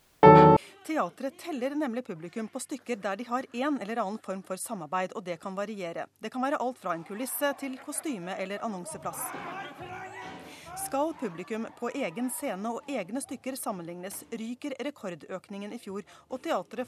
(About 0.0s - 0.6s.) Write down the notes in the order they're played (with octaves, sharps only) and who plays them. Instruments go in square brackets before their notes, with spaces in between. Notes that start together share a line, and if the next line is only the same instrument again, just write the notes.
[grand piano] E2 D#3 F#3 A4